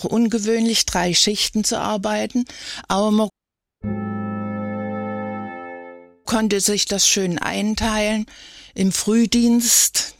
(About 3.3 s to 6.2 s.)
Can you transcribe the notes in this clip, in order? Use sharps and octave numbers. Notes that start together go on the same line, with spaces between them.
F2 G#2 F#3 C4 A4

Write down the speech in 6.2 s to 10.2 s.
konnte sich das schön einteilen. Im Frühdienst